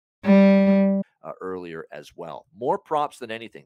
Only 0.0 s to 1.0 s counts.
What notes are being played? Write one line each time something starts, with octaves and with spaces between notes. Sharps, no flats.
G3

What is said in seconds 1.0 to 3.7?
uh, earlier as well. More props than anything.